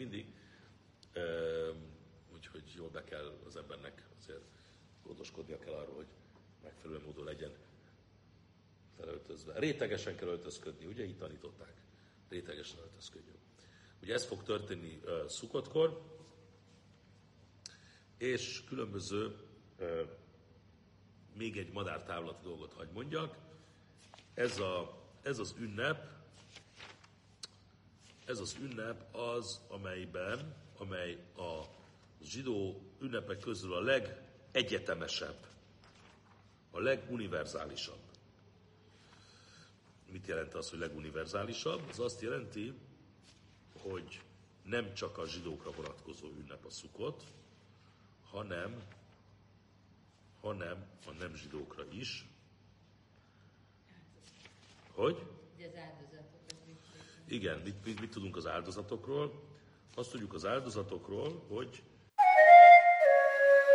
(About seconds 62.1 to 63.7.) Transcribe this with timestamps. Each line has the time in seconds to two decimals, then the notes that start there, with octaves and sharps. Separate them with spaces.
62.18 G#5
62.22 F#5
62.36 D#5
62.45 F5
63.00 D#5
63.05 C#5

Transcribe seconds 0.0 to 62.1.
mindig. Úgyhogy jól be kell az embernek azért gondoskodnia kell arról, hogy megfelelő módon legyen felöltözve. Rétegesen kell öltözködni, ugye így tanították. Rétegesen öltözködjünk. Ugye ez fog történni uh, szukotkor, és különböző, uh, még egy madártávlati dolgot hagy mondjak, ez, a, ez az ünnep ez az ünnep az, amelyben, amely a zsidó ünnepek közül a legegyetemesebb, a leguniverzálisabb. Mit jelent az, hogy leguniverzálisabb? Az azt jelenti, hogy nem csak a zsidókra vonatkozó ünnep a szukot, hanem, hanem a nem zsidókra is. Hogy? Igen, mit, mit, mit tudunk az áldozatokról? Azt tudjuk az áldozatokról, hogy